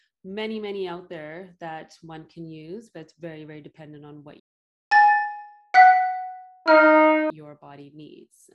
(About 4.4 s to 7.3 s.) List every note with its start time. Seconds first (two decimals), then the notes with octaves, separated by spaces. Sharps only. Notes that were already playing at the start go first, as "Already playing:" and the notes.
4.91 G#5 A6
5.74 F#5 F#6 B6
6.68 D#4 F6